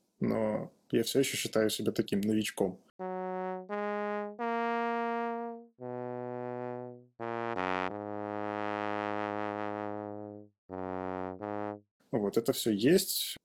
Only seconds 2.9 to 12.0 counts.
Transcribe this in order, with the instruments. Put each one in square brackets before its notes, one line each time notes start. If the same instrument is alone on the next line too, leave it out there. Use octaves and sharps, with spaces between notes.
[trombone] F#3
G#3
A#3
B2
A#2
F#2
G#2
F#2
G#2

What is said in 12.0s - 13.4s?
Вот это все есть.